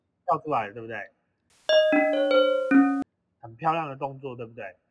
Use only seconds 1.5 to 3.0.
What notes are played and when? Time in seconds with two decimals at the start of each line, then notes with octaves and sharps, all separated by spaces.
1.69 D#5
1.92 D4
2.13 C#5
2.31 C5
2.71 C#4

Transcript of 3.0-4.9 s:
很漂亮的动作，对不对？